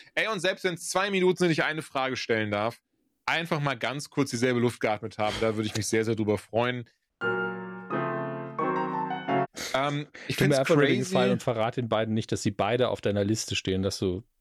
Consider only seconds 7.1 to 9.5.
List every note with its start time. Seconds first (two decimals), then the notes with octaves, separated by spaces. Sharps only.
7.21 A#2 F#3 A#3 F6
7.90 C#3 F3 A3 C4 D#6
8.59 D#3 F#3 C4 C#6
8.76 A#5
8.93 A5
9.10 F#5
9.28 C#3 F#3 A3 C#4 F5